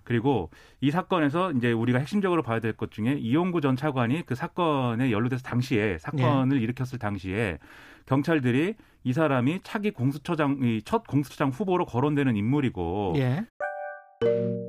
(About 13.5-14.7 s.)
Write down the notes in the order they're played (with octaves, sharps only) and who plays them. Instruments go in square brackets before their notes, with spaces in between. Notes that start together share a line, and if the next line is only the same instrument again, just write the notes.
[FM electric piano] D5 F#5 G5
[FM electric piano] A#2 F#3 [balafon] A#4 D5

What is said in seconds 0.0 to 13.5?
그리고 이 사건에서 이제 우리가 핵심적으로 봐야 될 것 중에 이용구 전 차관이 그 사건에 연루돼서 당시에 사건을 예. 일으켰을 당시에 경찰들이 이 사람이 차기 공수처장 이첫 공수처장 후보로 거론되는 인물이고 예.